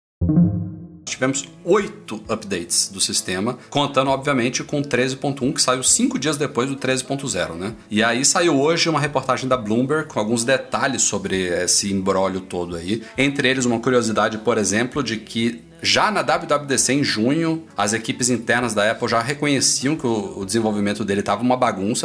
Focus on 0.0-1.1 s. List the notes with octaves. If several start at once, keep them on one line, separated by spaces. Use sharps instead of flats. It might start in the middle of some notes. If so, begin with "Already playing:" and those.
F2
D#3
F3
G#2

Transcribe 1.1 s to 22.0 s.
tivemos oito updates do sistema, contando obviamente com o 13.1 que saiu cinco dias depois do 13.0, né? E aí saiu hoje uma reportagem da Bloomberg com alguns detalhes sobre esse embrólio todo aí aí. Entre eles, uma curiosidade, por exemplo, de que já na WWDC em junho, as equipes internas da Apple já reconheciam que o, desenvolvimento dele estava uma bagunça,